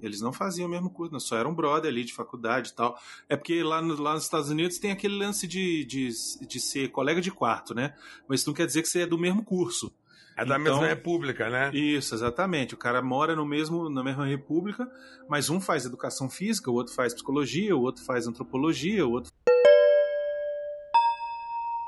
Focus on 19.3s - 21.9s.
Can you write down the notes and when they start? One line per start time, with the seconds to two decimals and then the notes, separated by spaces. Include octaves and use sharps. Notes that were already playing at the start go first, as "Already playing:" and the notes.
19.47 B4
19.65 D5
20.94 A#5